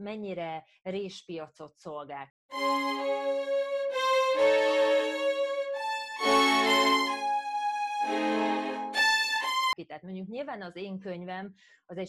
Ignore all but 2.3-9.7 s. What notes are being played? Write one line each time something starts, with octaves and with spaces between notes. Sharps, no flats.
C#4 G#4 C6
C#5
C5
D#4 A4 C#5
A5
A3 C#4 F#4 A4 C#6
C6
G#5
A3 C4 D#4 G#4
A5
C6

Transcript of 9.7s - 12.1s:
ki. Tehát mondjuk nyilván az én könyvem az egy